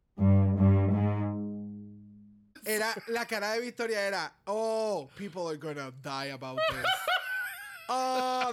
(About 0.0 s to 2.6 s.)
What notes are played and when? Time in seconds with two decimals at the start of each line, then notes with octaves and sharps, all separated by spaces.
0.20 G2
0.57 G2
0.95 G#2